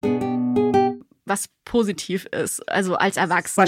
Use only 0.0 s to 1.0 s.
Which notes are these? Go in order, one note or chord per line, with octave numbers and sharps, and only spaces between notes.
B2 B3 D4 G#4
G4
G#4
G4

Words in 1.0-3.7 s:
was positiv ist, also als Erwachsener.